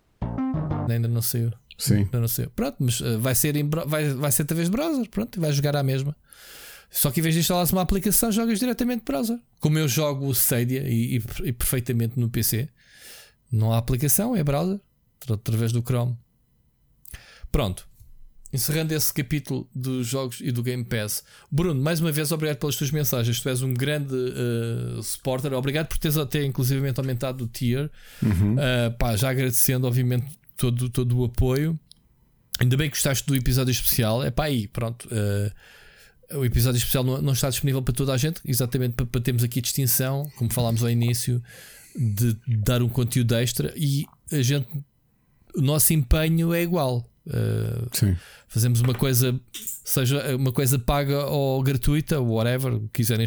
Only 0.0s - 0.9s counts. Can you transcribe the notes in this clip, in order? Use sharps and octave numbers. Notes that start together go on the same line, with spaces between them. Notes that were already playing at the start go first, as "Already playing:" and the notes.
A#1
C4
F#1 D2 D#3
G1 G2 D3 A#3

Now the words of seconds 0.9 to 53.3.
ainda não saiu. Sim. Ainda não saiu. Pronto, mas eh, vai ser, em, vai, vai ser através de browser. Pronto, e vais jogar à mesma. Só que em vez de instalares uma aplicação, jogas diretamente de browser. Como eu jogo o Stadia e, e- e perfeitamente no PC, não há aplicação, é browser, tra- através do Chrome. Pronto. Encerrando esse capítulo dos jogos e do Game Pass. Bruno, mais uma vez, obrigado pelas tuas mensagens. Tu és um grande eh, supporter. Obrigado por teres até inclusivamente aumentado o tier. Uhum. Uh, pá, já agradecendo, obviamente, todo, todo o apoio. Ainda bem que gostaste do episódio especial. É pá, aí, pronto. uh, o episódio especial não, está disponível para toda a gente, exatamente para, para termos aqui distinção, como falámos ao início, de dar um conteúdo extra e a gente, o nosso empenho é igual. Uh, Sim. fazemos uma coisa, seja uma coisa paga ou gratuita, whatever quiserem